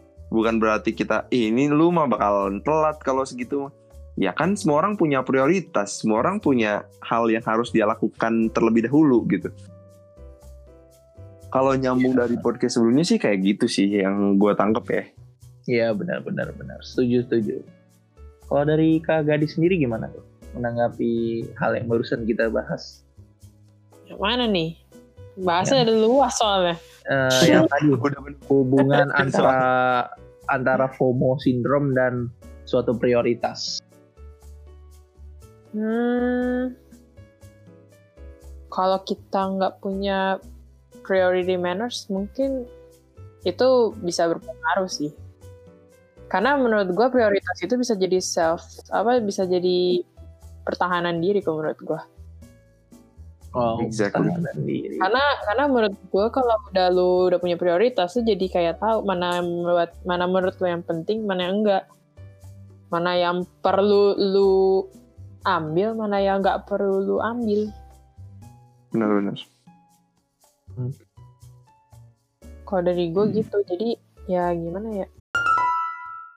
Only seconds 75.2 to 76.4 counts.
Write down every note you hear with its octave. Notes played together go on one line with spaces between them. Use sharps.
F6
E6
B5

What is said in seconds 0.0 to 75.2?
Bukan berarti kita "Ih, ini lu mah bakal telat kalau segitu. Ya kan semua orang punya prioritas, semua orang punya hal yang harus dia lakukan terlebih dahulu gitu. Kalau nyambung dari podcast sebelumnya sih kayak gitu sih yang gue tangkep ya. Iya benar benar benar setuju setuju kalau dari kak gadis sendiri gimana tuh menanggapi hal yang barusan kita bahas Yang mana nih? Bahasa ada luas soalnya. Eh, yang tadi hubungan antara antara FOMO syndrome dan suatu prioritas Hmm, kalau kita nggak punya priority manners, mungkin itu bisa berpengaruh sih. Karena menurut gue prioritas itu bisa jadi self, apa bisa jadi pertahanan diri kalau menurut gue. oh Exactly. pertahanan diri Karena karena menurut gue kalau udah lu udah punya prioritas tuh jadi kayak tahu mana menurut mana menurut lu yang penting, mana yang enggak. Mana yang perlu lu ambil, mana yang nggak perlu lu ambil. Benar-benar. Kalau dari gue Hmm. gitu, jadi ya gimana ya?